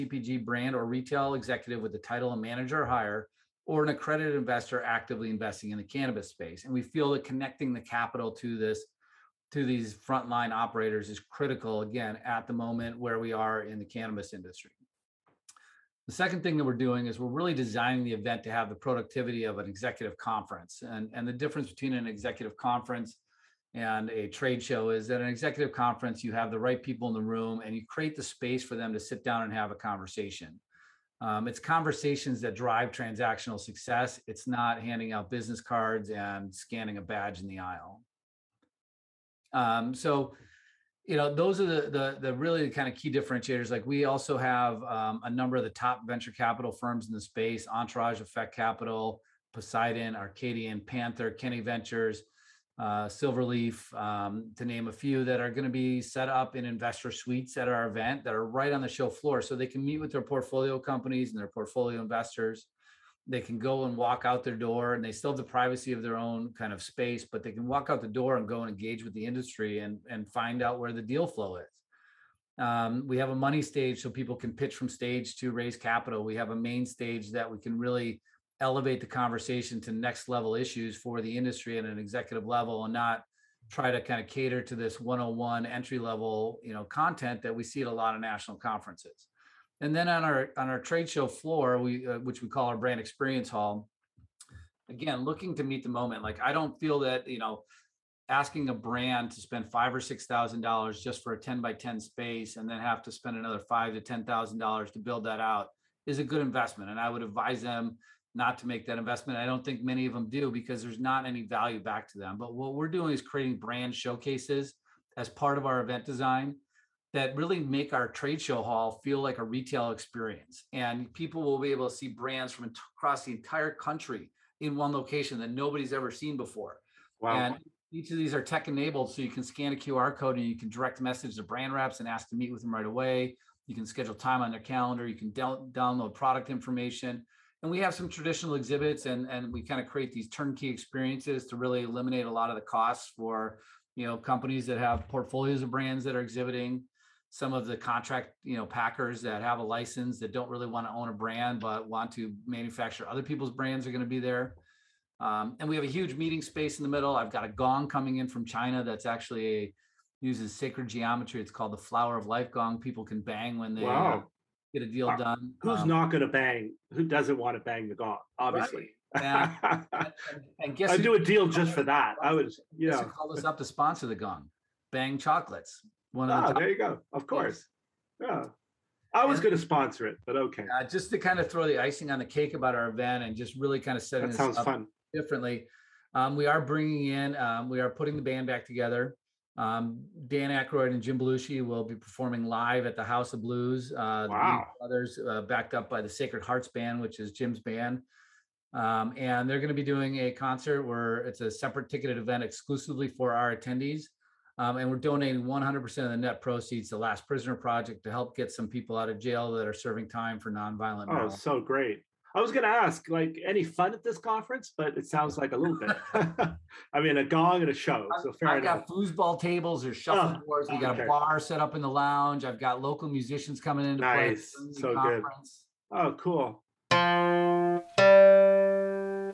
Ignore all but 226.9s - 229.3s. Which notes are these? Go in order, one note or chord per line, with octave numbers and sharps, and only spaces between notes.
F3
G3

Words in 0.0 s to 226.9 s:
CPG brand or retail executive with the title of manager or higher, or an accredited investor actively investing in the cannabis space. And we feel that connecting the capital to this, to these frontline operators is critical again at the moment where we are in the cannabis industry. The second thing that we're doing is we're really designing the event to have the productivity of an executive conference. And, and the difference between an executive conference and a trade show is that an executive conference, you have the right people in the room and you create the space for them to sit down and have a conversation. Um, it's conversations that drive transactional success. It's not handing out business cards and scanning a badge in the aisle. Um, so, you know, those are the the, the really kind of key differentiators. Like we also have um, a number of the top venture capital firms in the space: Entourage, Effect Capital, Poseidon, Arcadian, Panther, Kenny Ventures uh, Silverleaf, um, to name a few that are going to be set up in investor suites at our event that are right on the show floor. So they can meet with their portfolio companies and their portfolio investors. They can go and walk out their door and they still have the privacy of their own kind of space, but they can walk out the door and go and engage with the industry and, and find out where the deal flow is. Um, we have a money stage so people can pitch from stage to raise capital. We have a main stage that we can really elevate the conversation to next level issues for the industry at an executive level and not try to kind of cater to this 101 entry level you know content that we see at a lot of national conferences and then on our on our trade show floor we uh, which we call our brand experience hall again looking to meet the moment like i don't feel that you know asking a brand to spend five or six thousand dollars just for a 10 by 10 space and then have to spend another five to ten thousand dollars to build that out is a good investment and i would advise them not to make that investment. I don't think many of them do because there's not any value back to them. But what we're doing is creating brand showcases as part of our event design that really make our trade show hall feel like a retail experience. And people will be able to see brands from across the entire country in one location that nobody's ever seen before. Wow. And each of these are tech enabled, so you can scan a QR code and you can direct message the brand reps and ask to meet with them right away. You can schedule time on their calendar. You can download product information and we have some traditional exhibits and and we kind of create these turnkey experiences to really eliminate a lot of the costs for you know companies that have portfolios of brands that are exhibiting some of the contract you know packers that have a license that don't really want to own a brand but want to manufacture other people's brands are going to be there um, and we have a huge meeting space in the middle i've got a gong coming in from china that's actually a, uses sacred geometry it's called the flower of life gong people can bang when they wow get a deal done. Who's um, not going to bang? Who doesn't want to bang the gong? Obviously. Right. And, and, and guess I'd do a deal just for that. I would, you know. call us up to sponsor the gong. Bang chocolates. One of oh, the there you go. Of course. Yeah. I was going to sponsor it, but okay. Uh, just to kind of throw the icing on the cake about our event and just really kind of setting that sounds fun differently. Um, we are bringing in, um, we are putting the band back together. Um, Dan Aykroyd and Jim Belushi will be performing live at the House of Blues. Uh, wow. Others uh, backed up by the Sacred Hearts Band, which is Jim's band. Um, and they're going to be doing a concert where it's a separate ticketed event exclusively for our attendees. Um, and we're donating 100% of the net proceeds to Last Prisoner Project to help get some people out of jail that are serving time for nonviolent. Oh, so great. I was going to ask, like, any fun at this conference, but it sounds like a little bit. I mean, a gong and a show. So fair enough. I've enough. got foosball tables or shuffleboards. Oh, we got okay. a bar set up in the lounge. I've got local musicians coming in to nice. play. So conference. good. Oh, cool.